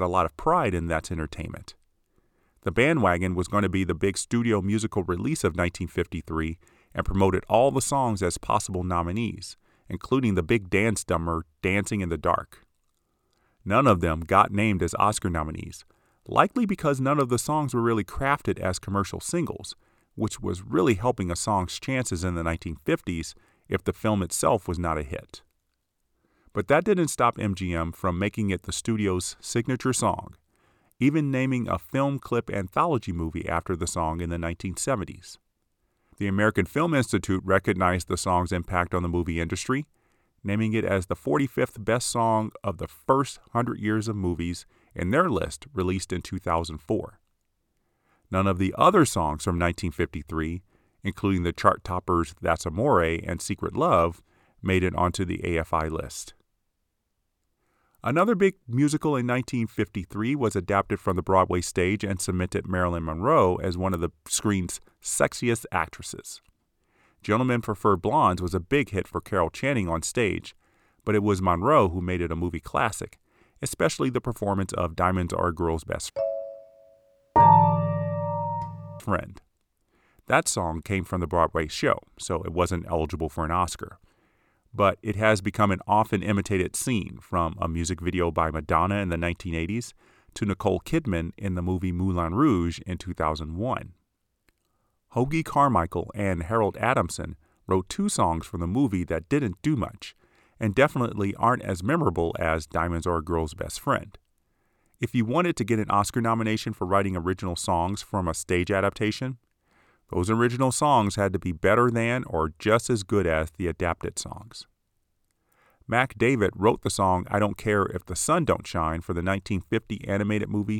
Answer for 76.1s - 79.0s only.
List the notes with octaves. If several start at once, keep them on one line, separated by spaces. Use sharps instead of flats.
C#5 E5
G#2 D3 E3 D5 A5 A#5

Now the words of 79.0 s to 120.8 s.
Friend. That song came from the Broadway show, so it wasn't eligible for an Oscar. But it has become an often imitated scene, from a music video by Madonna in the 1980s to Nicole Kidman in the movie Moulin Rouge in 2001. Hoagy Carmichael and Harold Adamson wrote two songs for the movie that didn't do much, and definitely aren't as memorable as Diamonds Are a Girl's Best Friend. If you wanted to get an Oscar nomination for writing original songs from a stage adaptation, those original songs had to be better than or just as good as the adapted songs. Mack David wrote the song I Don't Care If the Sun Don't Shine for the 1950 animated movie